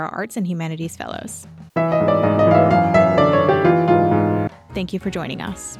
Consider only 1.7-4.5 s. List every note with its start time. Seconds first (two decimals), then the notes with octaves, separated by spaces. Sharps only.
1.76 E3 E5
1.92 D#5
2.00 G#2
2.08 D5
2.23 G#2 D#5
2.39 D#5
2.47 E3 F5
2.55 E5
2.71 F#2 F5
2.94 F#2 E5
3.17 D3 D5
3.33 C#5
3.41 D3
3.49 G4
3.64 E3 F4
3.88 G#2 F4
4.11 G#2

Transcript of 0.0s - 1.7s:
our arts and humanities fellows.